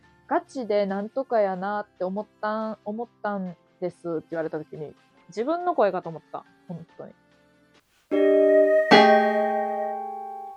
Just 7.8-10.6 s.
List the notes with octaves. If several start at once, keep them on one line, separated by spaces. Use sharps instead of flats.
D4 G4 D5 D#5
A3 G4 G#4 G5 G#5 C#6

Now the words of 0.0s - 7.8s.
ガチでなんとかやなって思ったん、思ったんですって言われた時に、自分の声かと思った。本当に。